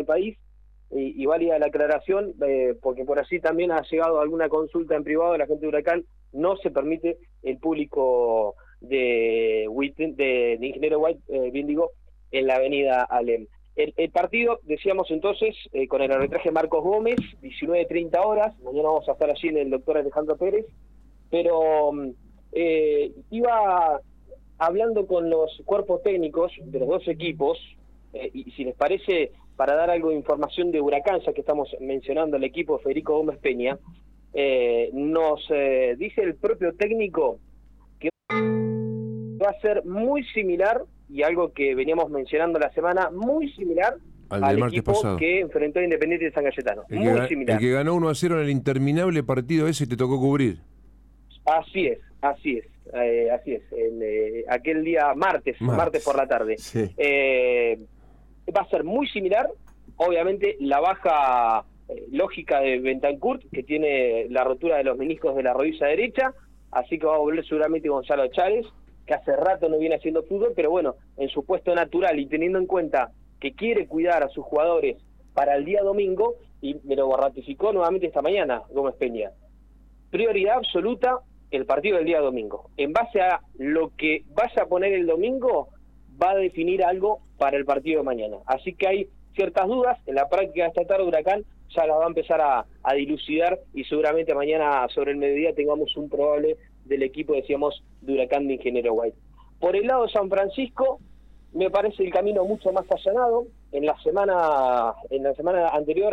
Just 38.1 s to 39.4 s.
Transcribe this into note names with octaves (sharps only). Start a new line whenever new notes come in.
B2 A3 A4